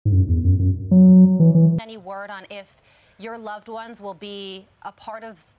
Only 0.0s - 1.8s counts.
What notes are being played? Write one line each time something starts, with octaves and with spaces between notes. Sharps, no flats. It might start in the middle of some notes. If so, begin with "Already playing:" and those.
G#2
F#2
E2
F#2
F#2
F#3
E3
E3